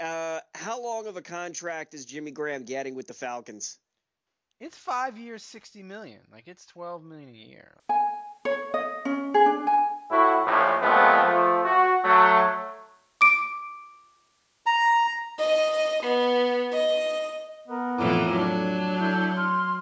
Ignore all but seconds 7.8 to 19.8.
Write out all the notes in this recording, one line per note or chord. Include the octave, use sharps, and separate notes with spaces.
G#5
C#5
D#5
C#4
G#4
D4
G#5
A2 E4 F#4
A#1 A2
A#2 F3 G#3 A3 B3 C4
F3 A3
F#4
F#3 A3
D6 D7
A#5
D#5
B3
D#5
B3 A#4
F2 A2 E3 E4 A#4 D6
F#3 D4
A5
E4 A4 G6
C6 F6